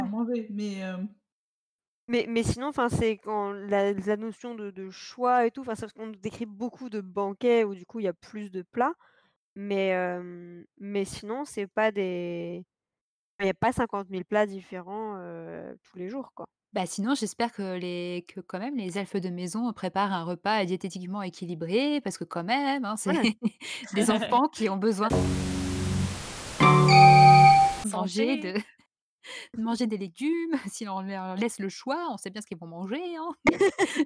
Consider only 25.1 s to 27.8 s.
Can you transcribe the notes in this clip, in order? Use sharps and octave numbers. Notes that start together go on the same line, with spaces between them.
C#2 F#2
D2 D3 F#3 C6 D6
G5 D#6 C#7 D7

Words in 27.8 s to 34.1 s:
La de manger santé. de de manger des légumes. Si on leur laisse le choix, on sait bien ce qu'ils vont manger, hein.